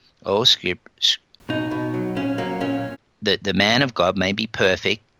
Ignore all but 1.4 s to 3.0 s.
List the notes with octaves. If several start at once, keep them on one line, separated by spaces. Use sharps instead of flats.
B2 D#4
B2
F#3
A#2 C#4
F#3 A#3
A#2 C#4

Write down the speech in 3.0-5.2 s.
that the man of God may be perfect,